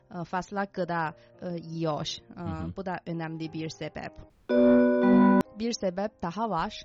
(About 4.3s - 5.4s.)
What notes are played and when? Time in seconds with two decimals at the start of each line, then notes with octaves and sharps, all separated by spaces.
4.49 B3 F#4 B4 D5
5.02 G3 B3 F#4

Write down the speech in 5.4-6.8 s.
Bir sebep daha var.